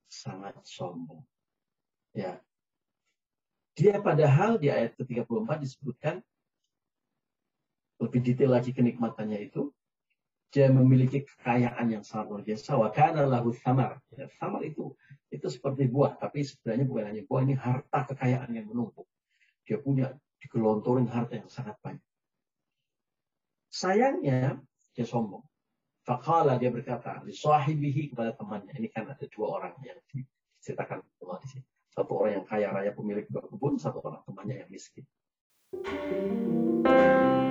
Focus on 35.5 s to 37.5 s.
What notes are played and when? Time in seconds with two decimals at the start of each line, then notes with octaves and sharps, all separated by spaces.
35.73 G4
35.91 D4
36.11 G3
36.29 A#3
36.47 E3
36.67 F4
36.85 G3 C4
37.03 E3
37.23 C3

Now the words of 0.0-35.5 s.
sangat sombong. Ya. Dia padahal di ayat ke-34 disebutkan lebih detail lagi kenikmatannya itu dia memiliki kekayaan yang sangat luar biasa. Wa kana lahu samar. Ya, samar itu itu seperti buah, tapi sebenarnya bukan hanya buah, ini harta kekayaan yang menumpuk. Dia punya digelontorin harta yang sangat banyak. Sayangnya dia sombong. Fakala dia berkata, sahibihi kepada temannya. Ini kan ada dua orang yang diceritakan Allah di sini. Satu orang yang kaya raya pemilik dua kebun, satu orang temannya yang miskin.